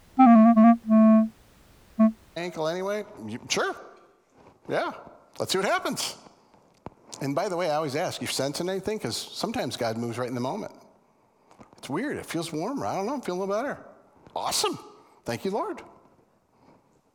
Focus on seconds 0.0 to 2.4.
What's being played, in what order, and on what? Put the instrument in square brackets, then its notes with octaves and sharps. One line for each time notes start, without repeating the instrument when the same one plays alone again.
[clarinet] C4
A#3
A3
A#3
A3
A#3
A3
A3